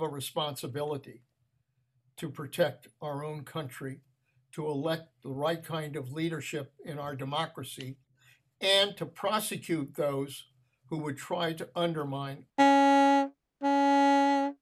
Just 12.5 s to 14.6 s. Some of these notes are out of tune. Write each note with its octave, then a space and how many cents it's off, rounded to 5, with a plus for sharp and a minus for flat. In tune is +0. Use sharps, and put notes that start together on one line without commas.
C#4 +5
C#4 +15